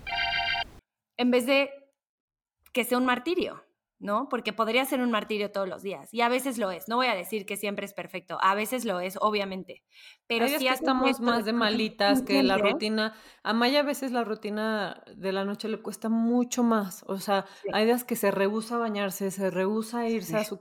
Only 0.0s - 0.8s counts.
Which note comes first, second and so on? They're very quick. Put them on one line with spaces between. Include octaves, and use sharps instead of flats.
G5 F5 A#5 G6